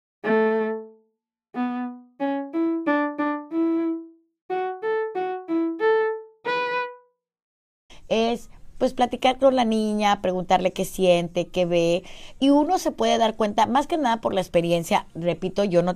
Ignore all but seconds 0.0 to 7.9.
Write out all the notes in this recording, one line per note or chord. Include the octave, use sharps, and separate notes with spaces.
A3
B3
C#4
E4
D4
D4
E4
F#4
A4
F#4
E4
A4
B4